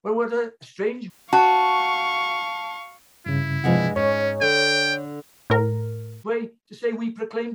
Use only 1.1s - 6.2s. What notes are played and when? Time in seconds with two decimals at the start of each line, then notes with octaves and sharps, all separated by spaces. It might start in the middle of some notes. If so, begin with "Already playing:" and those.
1.33 F#4 F5 A5 C#6
3.26 G2 C#3 E4
3.64 G2 C3 F3 G#3 F#5
3.96 G#2 C#4 C#5
4.41 D3 G5
5.50 A2 A#4